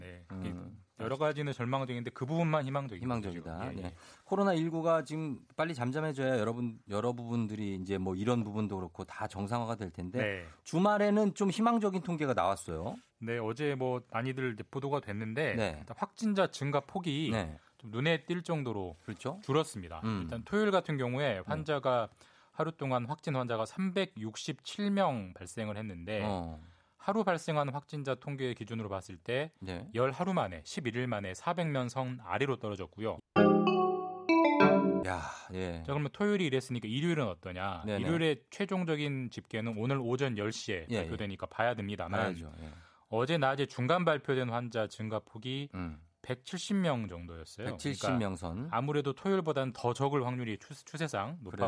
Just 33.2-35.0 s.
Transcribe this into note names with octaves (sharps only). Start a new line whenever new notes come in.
G#2 F3 G#3 G4
F#4
E4
D4
F#2 D3 G3 E4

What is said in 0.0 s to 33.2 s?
네, 음. 여러 가지는 절망적인데 그 부분만 희망적인 희망적이다. 거죠. 예, 네. 예. 코로나 19가 지금 빨리 잠잠해져야 여러분 여러 부분들이 이제 뭐 이런 부분도 그렇고 다 정상화가 될 텐데 네. 주말에는 좀 희망적인 통계가 나왔어요. 네, 어제 뭐 많이들 보도가 됐는데 네. 확진자 증가 폭이 네. 좀 눈에 띌 정도로 그렇죠? 줄었습니다. 음. 일단 토요일 같은 경우에 환자가 하루 동안 확진 환자가 367명 발생을 했는데 어. 하루 발생한 확진자 통계 기준으로 봤을 때 네. 열 하루 만에 11일 만에 400명 선 아래로 떨어졌고요.